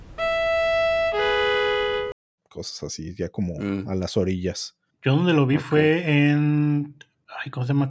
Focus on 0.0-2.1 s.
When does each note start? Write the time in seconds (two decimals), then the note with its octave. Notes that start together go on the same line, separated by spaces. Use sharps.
0.19 E5
1.14 G#4 B4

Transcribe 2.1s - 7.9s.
cosas así, ya como Mm. a las orillas. Yo donde lo vi fue en. Ay, ¿Cómo se llama?